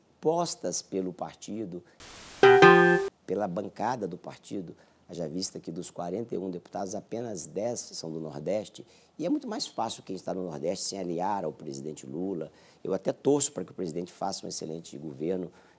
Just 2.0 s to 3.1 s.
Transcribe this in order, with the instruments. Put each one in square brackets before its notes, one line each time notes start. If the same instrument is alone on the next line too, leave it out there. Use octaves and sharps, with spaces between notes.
[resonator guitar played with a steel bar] B2 [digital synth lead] G4
[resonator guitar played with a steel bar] F3 [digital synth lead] G4